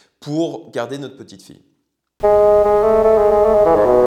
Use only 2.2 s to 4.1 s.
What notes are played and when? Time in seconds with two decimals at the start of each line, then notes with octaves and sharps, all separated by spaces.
2.23 G#3
2.64 G#3
2.83 A3
3.04 A3
3.18 G#3
3.31 G#3
3.45 A3
3.54 G#3
3.65 E3
3.75 G#2
3.85 B2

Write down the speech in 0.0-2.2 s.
pour garder notre petite fille.